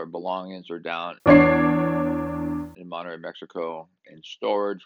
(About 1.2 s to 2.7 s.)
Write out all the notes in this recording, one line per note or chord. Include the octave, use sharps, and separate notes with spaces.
E2 D4 C#5 C7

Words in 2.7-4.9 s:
in Monterrey, Mexico in storage.